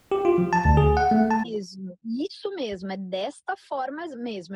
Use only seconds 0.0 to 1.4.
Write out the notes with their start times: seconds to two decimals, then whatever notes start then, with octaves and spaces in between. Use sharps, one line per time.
0.12 G4
0.25 F4
0.38 F3
0.53 A5
0.65 D2
0.77 G#4
0.97 F#5
1.11 A3
1.31 A5